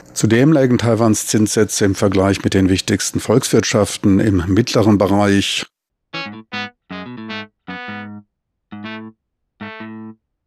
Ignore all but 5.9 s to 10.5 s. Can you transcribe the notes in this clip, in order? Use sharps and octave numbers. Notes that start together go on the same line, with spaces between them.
E3 C#4
G#2
A2
G#2 B3
F#2 G#3
B2
A2
G#2 A3
F#2 B3
G#2
G#2
A2 A3
G#2 A3
A2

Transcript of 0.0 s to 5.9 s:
Zudem lägen Taiwans Zinssätze im Vergleich mit den wichtigsten Volkswirtschaften im mittleren Bereich.